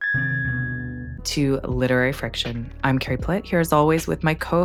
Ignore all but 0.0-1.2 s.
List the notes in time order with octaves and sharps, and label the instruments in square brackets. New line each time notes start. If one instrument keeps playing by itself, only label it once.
[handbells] G#6 A6
[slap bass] C3 D#3 C4
D2 B2